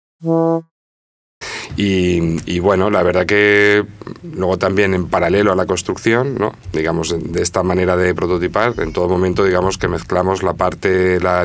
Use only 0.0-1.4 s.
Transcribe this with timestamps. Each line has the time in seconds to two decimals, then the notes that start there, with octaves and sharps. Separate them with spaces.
0.22 E3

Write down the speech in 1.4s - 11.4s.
Y, y bueno, la verdad que luego también en paralelo a la construcción, ¿no? Digamos, de esta manera de prototipar, en todo momento, digamos, que mezclamos la parte, la